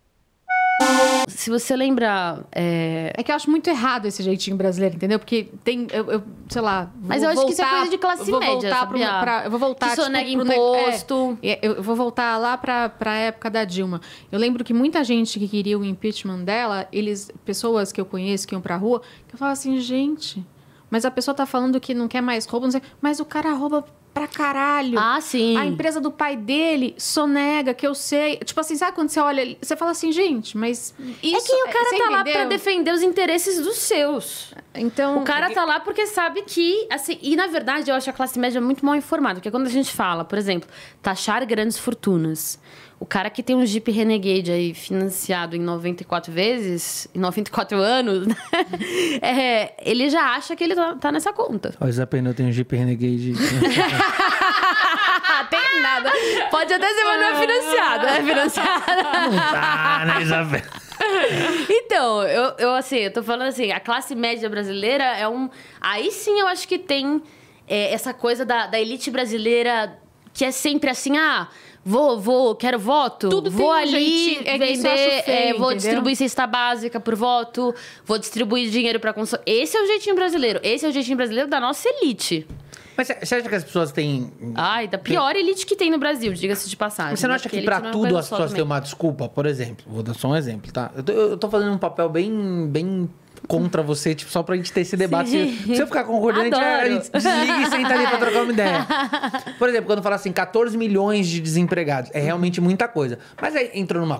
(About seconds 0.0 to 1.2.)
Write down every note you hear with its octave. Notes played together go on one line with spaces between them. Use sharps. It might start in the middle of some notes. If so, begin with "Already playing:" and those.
F#5
C4 D4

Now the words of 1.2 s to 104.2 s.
Se você lembra. é, É que eu acho muito errado esse jeitinho brasileiro, entendeu? Porque tem, eu, eu, sei lá. Mas eu acho que isso é voltar- coisa de classe vou média, voltar pro- sabia? pra- eu vou voltar Que sonega pro ne- imposto. É, eu vou voltar lá pra, pra época da Dilma. Eu lembro que muita gente que queria o impeachment dela, eles, pessoas que eu conheço que iam pra rua, que eu falava assim, gente, mas a pessoa tá falando que não quer mais roubo, não sei, mas o cara rouba pra caralho. Ah, sim. A empresa do pai dele sonega, que eu sei. Tipo assim, sabe quando você olha, você fala assim, gente, mas isso... é que o cara tá lá entendeu? pra defender os interesses dos seus. Então, O cara tá lá porque sabe que, assim, e na verdade eu acho a classe média muito mal informada, porque quando a gente fala, por exemplo, taxar grandes fortunas, o cara que tem um Jeep Renegade aí financiado em 94 vezes, em 94 anos, né? É, ele já acha que ele tá, tá nessa conta. Ó, Zé Pneu tem um Jeep Renegade. tem nada. Pode até ser, mas não é financiado, é financiado. ah, né, Isabel? Então, eu, eu assim, eu tô falando assim, a classe média brasileira é um. Aí sim eu acho que tem é, essa coisa da, da elite brasileira que é sempre assim, ah, Vou, vou, quero voto. Tudo tem vou um ali é que isso eu acho vender, feio, é, vou distribuir cesta básica por voto, vou distribuir dinheiro pra consumir. Esse é o jeitinho brasileiro. Esse é o jeitinho brasileiro da nossa elite. Mas você acha que as pessoas têm. Ai, da pior elite que tem no Brasil, diga-se de passagem. Mas você não né? acha Porque que não é tudo as pessoas têm uma desculpa? Por exemplo, vou dar só um exemplo, tá? Eu tô, eu tô fazendo um papel bem, bem contra você, tipo, só pra gente ter esse debate. Se, Sim. se eu ficar concordando, a gente, desliga e senta ali pra trocar uma ideia. Por exemplo, quando fala assim, 14 milhões de desempregados, é realmente muita coisa. Mas aí entrou numa